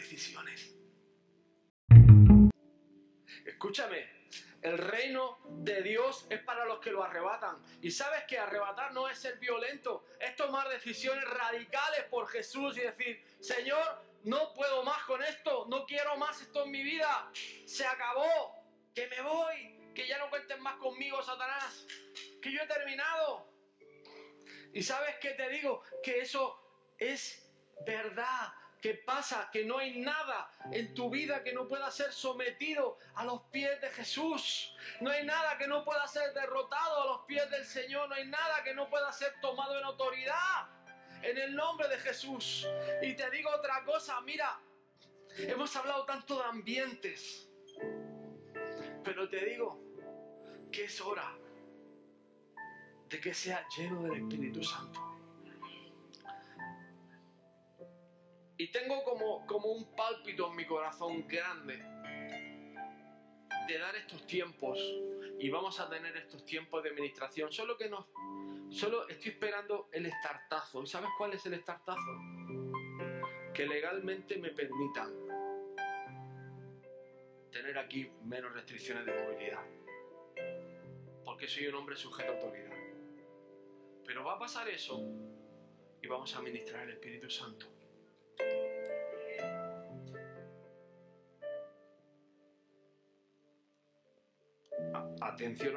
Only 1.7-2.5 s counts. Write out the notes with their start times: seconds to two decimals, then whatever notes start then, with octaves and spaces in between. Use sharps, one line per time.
1.91 A1 A#2
2.08 G#2
2.26 B1 G#3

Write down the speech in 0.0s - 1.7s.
decisiones.